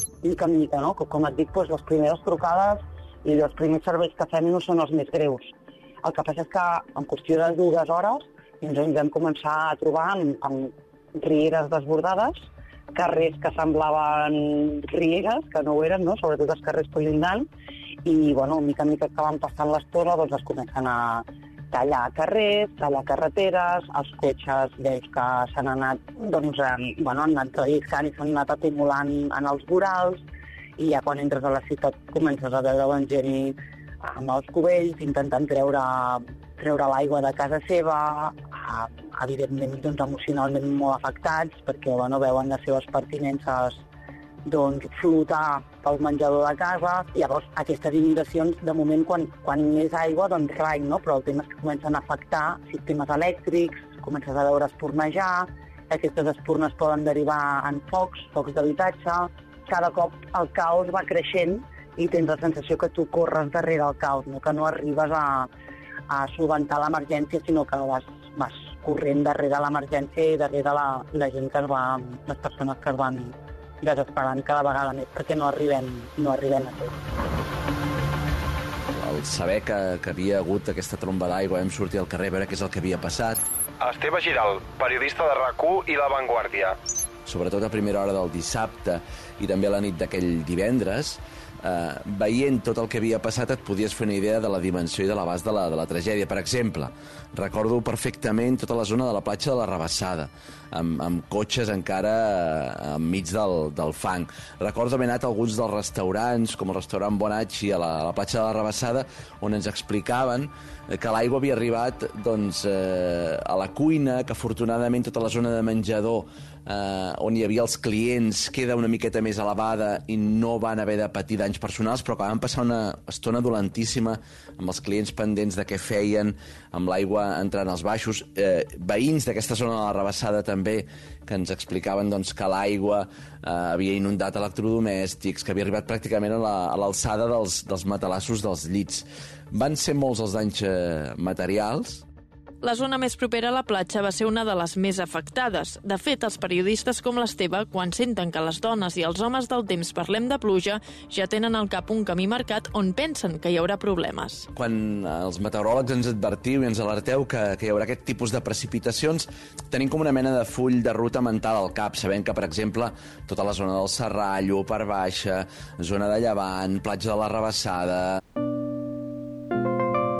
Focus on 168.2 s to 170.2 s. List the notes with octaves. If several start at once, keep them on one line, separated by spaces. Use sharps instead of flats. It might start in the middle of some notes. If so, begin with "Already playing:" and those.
B2 B3 D4 D5
B2 G#3 B3 F4 F5
C5 C6
C5 C6
D5 D6